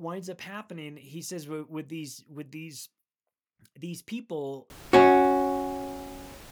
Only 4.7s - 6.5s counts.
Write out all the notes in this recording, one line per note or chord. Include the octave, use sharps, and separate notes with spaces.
C#4 F#4